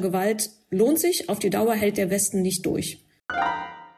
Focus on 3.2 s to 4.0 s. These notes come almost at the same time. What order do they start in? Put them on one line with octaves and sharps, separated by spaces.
F#6 F5 G5 A#5 B5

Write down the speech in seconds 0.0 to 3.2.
Gewalt lohnt sich, auf die Dauer hält der Westen nicht durch.